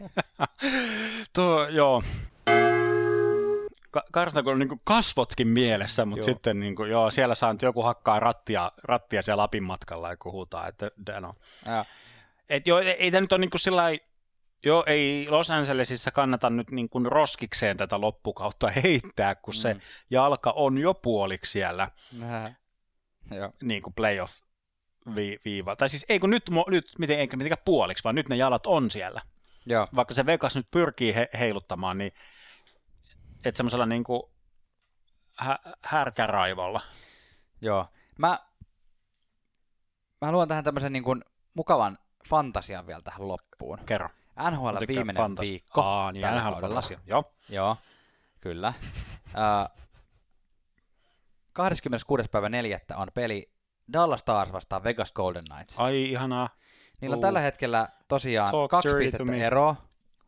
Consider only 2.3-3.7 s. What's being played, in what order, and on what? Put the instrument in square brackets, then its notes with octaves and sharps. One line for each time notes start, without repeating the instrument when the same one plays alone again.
[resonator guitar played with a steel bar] A#2 [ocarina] G#4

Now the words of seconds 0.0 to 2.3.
Tuo, joo.